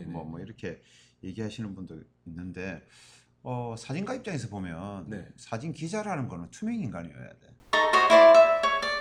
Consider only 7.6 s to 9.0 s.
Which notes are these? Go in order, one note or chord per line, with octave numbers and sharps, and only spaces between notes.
D#4 A4 A#5 C#6
F#4 C5 C#5 D#5
E4 C5 D5 D6
E5
C#5
D5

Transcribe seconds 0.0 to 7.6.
뭐뭐 이렇게 얘기하시는 분도 있는데 어, 사진가 입장에서 보면 네. 사진 기자라는 거는 투명 인간이어야 돼.